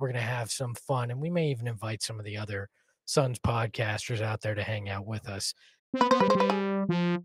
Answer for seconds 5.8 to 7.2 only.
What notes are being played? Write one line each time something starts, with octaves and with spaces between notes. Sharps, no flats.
C4
B3 B4
B3 C5
G3 B4
G#3 C5
G3
B4
G#4
F3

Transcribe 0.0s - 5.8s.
We're going to have some fun, and we may even invite some of the other Suns podcasters out there to hang out with us